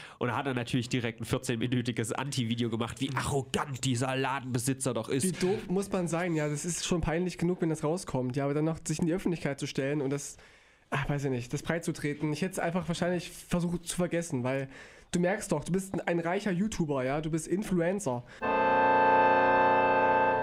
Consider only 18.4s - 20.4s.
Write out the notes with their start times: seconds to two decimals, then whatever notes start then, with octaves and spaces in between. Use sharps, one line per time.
18.42 F#2 B2 A3 B3 C5 A5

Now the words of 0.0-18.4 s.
und da hat er natürlich direkt ein 14-minütiges Anti-Video gemacht, wie arrogant dieser Ladenbesitzer doch Wie ist. doof muss man sein? Ja, das ist schon peinlich genug, wenn das rauskommt. Ja, aber dann noch sich in die Öffentlichkeit zu stellen und das, ach, weiß ich nicht, das breit zu treten. Ich hätte es einfach wahrscheinlich versucht zu vergessen, weil du merkst doch, du bist ein reicher YouTuber, ja, du bist Influencer,